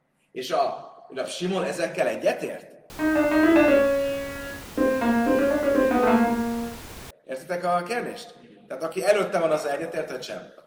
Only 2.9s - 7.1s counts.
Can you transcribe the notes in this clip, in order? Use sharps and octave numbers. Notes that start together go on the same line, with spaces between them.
D#4
D4
D#4
E4
D4
C#4
C4
A#3
C4
C#4
D4
C#4
C4
B3
A3
A#3
A#3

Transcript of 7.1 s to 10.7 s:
Értitek a kérdést? Tehát aki előtte van, az egyetért, vagy sem?